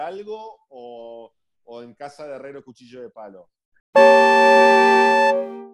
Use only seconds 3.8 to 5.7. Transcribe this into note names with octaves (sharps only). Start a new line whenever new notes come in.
A#3 G4 C#5 A5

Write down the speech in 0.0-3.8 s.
algo o, en casa de herrero cuchillo de palo?